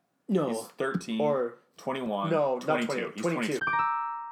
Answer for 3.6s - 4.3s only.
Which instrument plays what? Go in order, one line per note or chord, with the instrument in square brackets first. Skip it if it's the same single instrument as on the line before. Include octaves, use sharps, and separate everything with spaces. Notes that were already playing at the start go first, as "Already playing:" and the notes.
[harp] G6
D6
A#5
E6